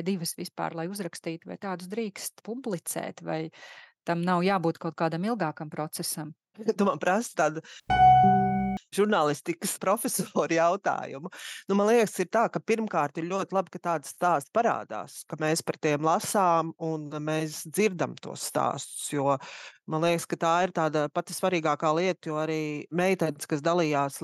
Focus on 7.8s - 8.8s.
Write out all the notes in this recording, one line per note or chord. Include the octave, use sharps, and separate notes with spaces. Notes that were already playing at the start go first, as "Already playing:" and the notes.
C2 F#5
G3